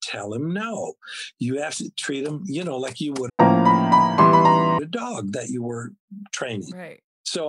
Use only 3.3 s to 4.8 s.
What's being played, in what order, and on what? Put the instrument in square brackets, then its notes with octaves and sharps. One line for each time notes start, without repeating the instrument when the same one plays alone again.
[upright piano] A2 F3 A#3 C#4 A#5
B5
B5
E3 G3 B3 C6
B5
A#5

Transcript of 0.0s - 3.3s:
tell him no you have to treat him you know like you would